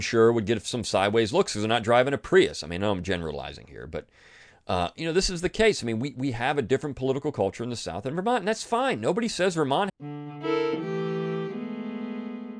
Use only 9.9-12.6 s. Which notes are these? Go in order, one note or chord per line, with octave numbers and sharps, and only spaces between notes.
D3
E4 A4 A#4
E3 A3 G4
G#3 A3 B3